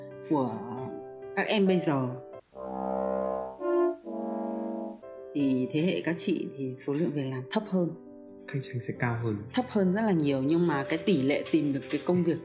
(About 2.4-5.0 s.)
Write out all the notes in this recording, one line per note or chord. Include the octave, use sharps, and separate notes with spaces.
C2
D4 E4 F4
G#3 A#3 C#4 E4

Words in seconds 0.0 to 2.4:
của các em bây giờ